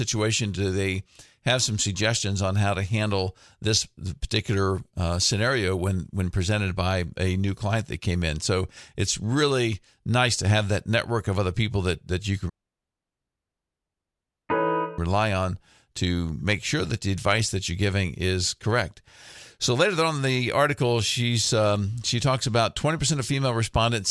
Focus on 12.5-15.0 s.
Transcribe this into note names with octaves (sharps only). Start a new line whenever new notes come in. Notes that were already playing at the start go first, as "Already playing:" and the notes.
E3 D#4 A4 B4 C#5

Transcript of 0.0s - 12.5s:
situation? Do they have some suggestions on how to handle this particular uh, scenario when when presented by a new client that came in? So it's really nice to have that network of other people that that you can